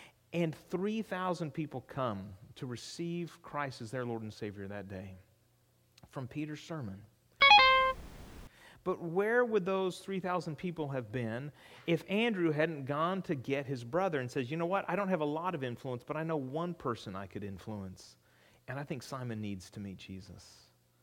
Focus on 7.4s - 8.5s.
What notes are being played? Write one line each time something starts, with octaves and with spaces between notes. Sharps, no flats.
C#5
G#5
C5